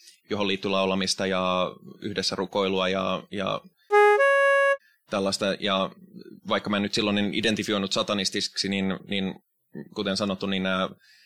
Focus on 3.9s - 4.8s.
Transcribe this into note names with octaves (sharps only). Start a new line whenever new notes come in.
G#4
C#5